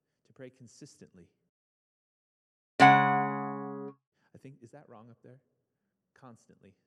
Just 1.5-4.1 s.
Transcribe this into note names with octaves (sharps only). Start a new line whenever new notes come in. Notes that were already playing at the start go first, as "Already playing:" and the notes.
C#3 G#3 F#5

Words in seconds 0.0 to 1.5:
To pray consistently.